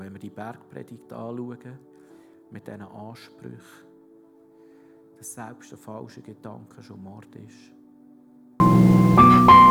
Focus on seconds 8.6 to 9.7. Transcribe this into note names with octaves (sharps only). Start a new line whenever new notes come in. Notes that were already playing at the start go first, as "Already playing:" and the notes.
Already playing: B1 E3 C6
B1
B2 D6
C6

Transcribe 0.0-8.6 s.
Wenn wir die Bergpredigt anschauen, mit diesen Ansprüchen, dass selbst der falsche Gedanke schon Mord ist.